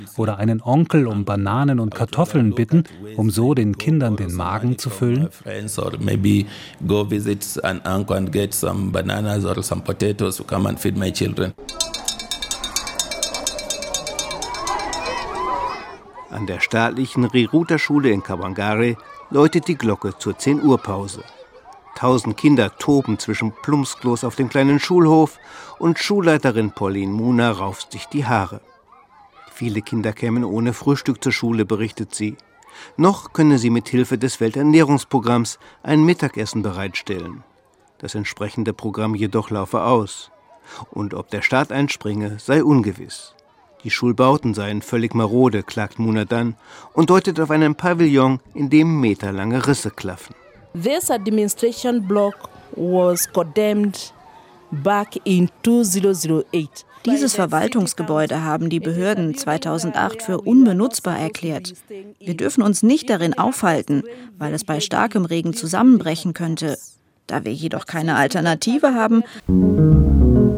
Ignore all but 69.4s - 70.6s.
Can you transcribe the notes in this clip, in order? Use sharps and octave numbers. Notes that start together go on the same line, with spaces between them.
F#2
G#3
D#3
C#2
C#2
B2
G#3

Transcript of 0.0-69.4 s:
oder einen Onkel um Bananen und Kartoffeln bitten, um so den Kindern den Magen zu füllen? bananas or some potatoes to come and feed my children. An der staatlichen Riruta-Schule in Kawangare läutet die Glocke zur 10 Uhr Pause. Tausend Kinder toben zwischen Plumpsklos auf dem kleinen Schulhof und Schulleiterin Pauline Muna rauft sich die Haare. Viele Kinder kämen ohne Frühstück zur Schule, berichtet sie. Noch könne sie mit Hilfe des Welternährungsprogramms ein Mittagessen bereitstellen. Das entsprechende Programm jedoch laufe aus. Und ob der Staat einspringe, sei ungewiss. Die Schulbauten seien völlig marode, klagt Muna dann und deutet auf einen Pavillon, in dem meterlange Risse klaffen. This administration block was condemned back in 2008. Dieses Verwaltungsgebäude haben die Behörden 2008 für unbenutzbar erklärt. Wir dürfen uns nicht darin aufhalten, weil es bei starkem Regen zusammenbrechen könnte. Da wir jedoch keine Alternative haben,